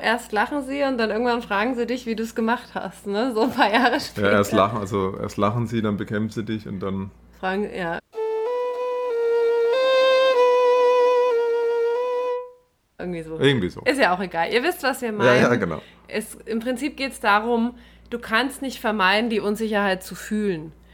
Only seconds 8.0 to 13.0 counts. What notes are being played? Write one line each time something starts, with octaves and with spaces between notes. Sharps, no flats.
A4
B4
B4
A#4
C5
B4
A#4
B4